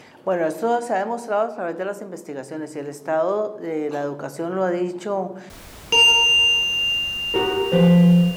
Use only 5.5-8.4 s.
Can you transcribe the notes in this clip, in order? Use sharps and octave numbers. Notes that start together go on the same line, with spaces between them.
A#4 F7
F#4 G4 A#4
F3 B4 C5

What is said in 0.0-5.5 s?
Bueno, esto se ha demostrado a través de las investigaciones y el Estado de la Educación lo ha dicho